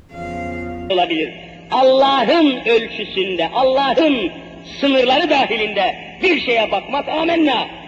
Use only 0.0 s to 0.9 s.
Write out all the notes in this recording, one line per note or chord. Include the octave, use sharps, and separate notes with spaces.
E2 C#3 F3 F5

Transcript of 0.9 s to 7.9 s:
olabilir. Allah'ın ölçüsünde, Allah'ın sınırları dahilinde bir şeye bakmak amenna,